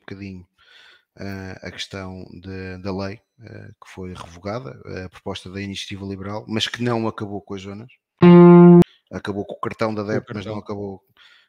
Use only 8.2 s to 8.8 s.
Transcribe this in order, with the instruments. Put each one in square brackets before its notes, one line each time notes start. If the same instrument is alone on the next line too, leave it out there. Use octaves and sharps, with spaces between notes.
[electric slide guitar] F3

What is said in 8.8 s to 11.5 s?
acabou com o cartão da DEP, mas não acabou.